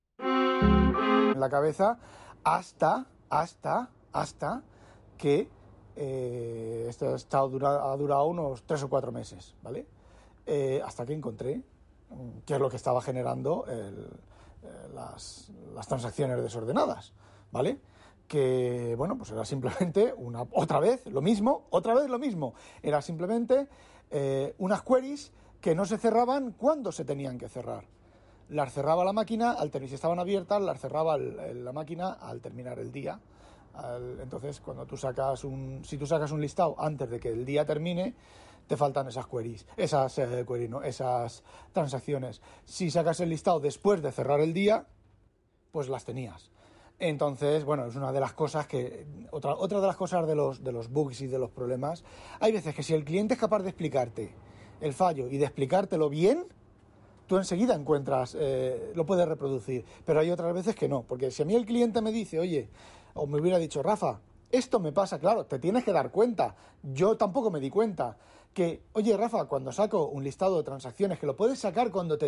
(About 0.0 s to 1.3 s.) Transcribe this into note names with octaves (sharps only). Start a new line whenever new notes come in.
C4 F#4
C#2 F3 G#3
A3 C4 G#4 D6